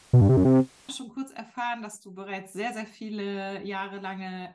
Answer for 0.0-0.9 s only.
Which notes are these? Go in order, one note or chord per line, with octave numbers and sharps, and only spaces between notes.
B2
G2
C3
F#2
C3